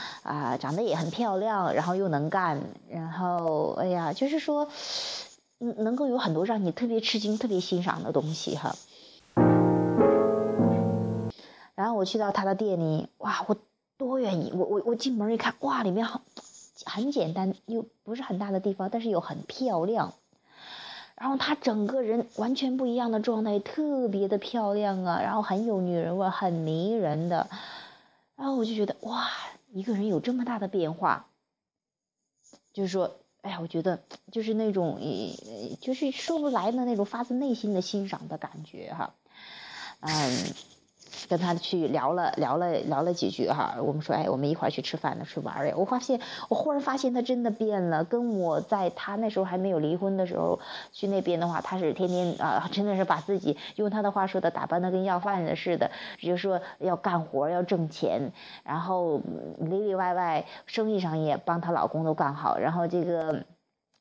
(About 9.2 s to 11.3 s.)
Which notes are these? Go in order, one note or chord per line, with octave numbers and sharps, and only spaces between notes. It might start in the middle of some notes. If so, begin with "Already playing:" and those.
A#2 F3 A#3 D#4 G4
A3 C4 E4 G#4 C#5
A2 F3 A#3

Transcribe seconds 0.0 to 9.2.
啊长得也很漂亮，然后又能干，然后哎呀，就是说。嗯，能够有很多让你特别吃惊、特别欣赏的东西哈。